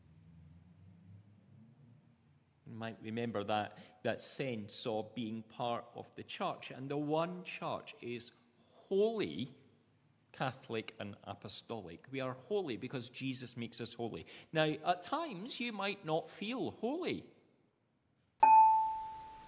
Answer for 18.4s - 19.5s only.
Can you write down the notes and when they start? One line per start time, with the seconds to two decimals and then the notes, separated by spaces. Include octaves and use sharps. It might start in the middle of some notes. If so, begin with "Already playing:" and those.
18.43 A5